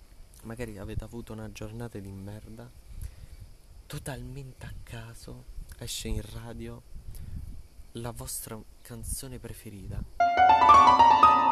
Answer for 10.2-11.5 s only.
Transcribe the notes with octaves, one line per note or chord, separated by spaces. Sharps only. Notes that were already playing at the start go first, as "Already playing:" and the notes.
Already playing: F5
F#5
A5
B5
D6
C#6
B5
A#5
A5
D#6